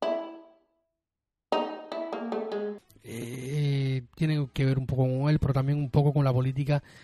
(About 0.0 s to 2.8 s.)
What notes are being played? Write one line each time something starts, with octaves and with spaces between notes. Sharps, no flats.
E4
D#4
E4
A#3
A3
G#3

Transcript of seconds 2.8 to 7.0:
eh, tiene que ver un poco con él, pero también un poco con la política